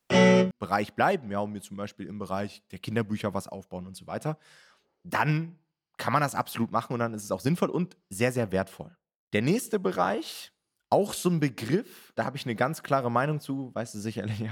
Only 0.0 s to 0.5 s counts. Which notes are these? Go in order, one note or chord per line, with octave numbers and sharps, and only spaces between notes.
B2 F#3 A3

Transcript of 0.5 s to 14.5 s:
Bereich bleiben, ja, und mir zum Beispiel im Bereich der Kinderbücher was aufbauen und so weiter, dann kann man das absolut machen und dann ist es auch sinnvoll und sehr, sehr wertvoll. Der nächste Bereich, auch so ein Begriff, da habe ich eine ganz klare Meinung zu, weißt du sicherlich